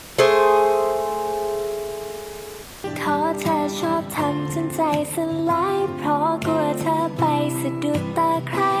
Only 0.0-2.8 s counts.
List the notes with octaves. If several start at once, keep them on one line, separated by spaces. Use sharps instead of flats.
A3 G#4 C5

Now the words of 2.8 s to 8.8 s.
อเธอชอบทำจนใจสลาย เพราะกลัวเธอไปสะดุดตาใคร